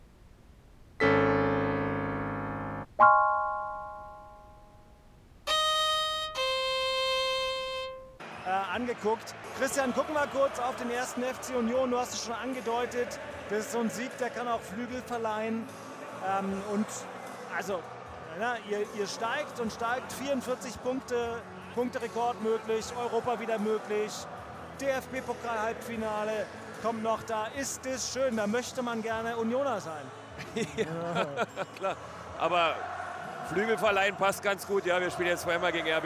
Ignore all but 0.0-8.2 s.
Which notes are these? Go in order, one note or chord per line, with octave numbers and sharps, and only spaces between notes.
G#1 C#4 A4 B6
D#5 G#5 C6 C#6 F6
D#5
C5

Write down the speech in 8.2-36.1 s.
äh, angeguckt. Christian, gucken wir kurz auf den ersten FC Union. Du hast es schon angedeutet, das ist so ein Sieg, der kann auch Flügel verleihen. Ähm, und also ja, ihr, ihr, steigt und steigt, 44 Punkte, Punkterekord möglich, Europa wieder möglich, DFB-Pokal-Halbfinale kommt noch, da ist es schön, da möchte man gerne Unioner sein. ja, klar, aber Flügel verleihen passt ganz gut, ja, wir spielen jetzt zweimal gegen RB.